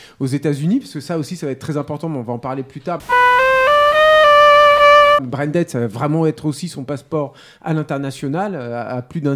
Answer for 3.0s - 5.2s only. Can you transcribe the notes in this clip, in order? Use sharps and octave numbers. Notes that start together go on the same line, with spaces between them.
B4
C5
D5
D#5
D5
D5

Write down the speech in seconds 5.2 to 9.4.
Mais Branded, ça va vraiment être aussi son passeport à l'international, à, à plus d'un